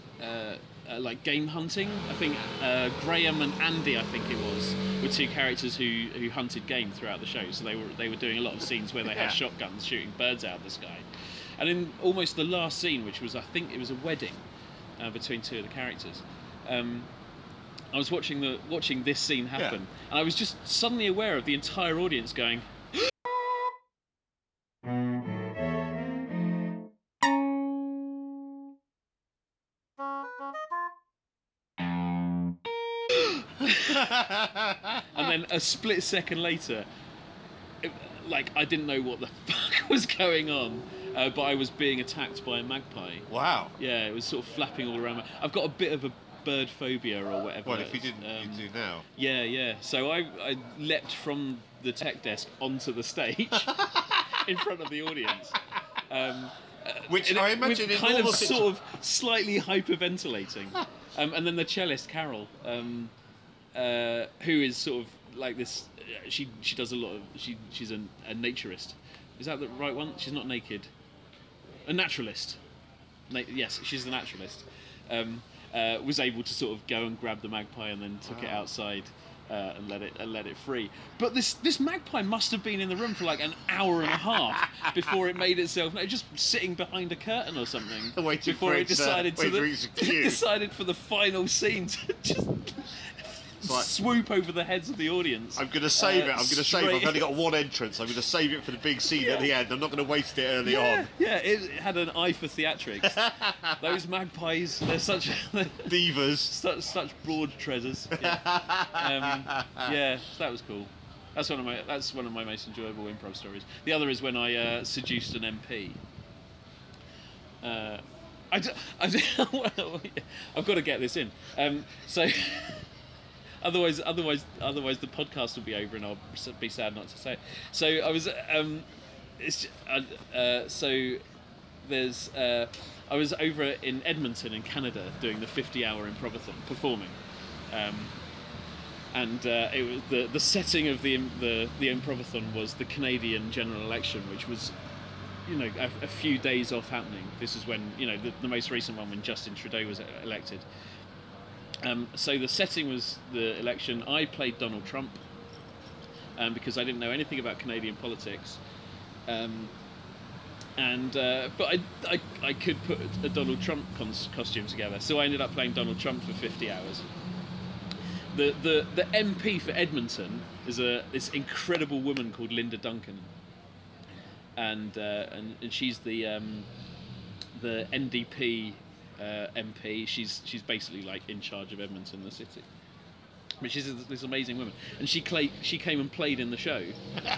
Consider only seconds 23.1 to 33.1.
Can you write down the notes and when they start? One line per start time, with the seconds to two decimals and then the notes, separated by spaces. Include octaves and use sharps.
23.25 B4
24.85 B2 B3
25.24 A2 D#3 F#3 A4
25.55 E2 A4 C#5 E5
25.95 A#3 C4
26.28 F3 A3 D#4
27.23 C#4 A#5 A6
29.99 C#4
30.23 B4
30.39 C#4
30.54 D#5
30.71 F4
31.79 F2
32.66 A#4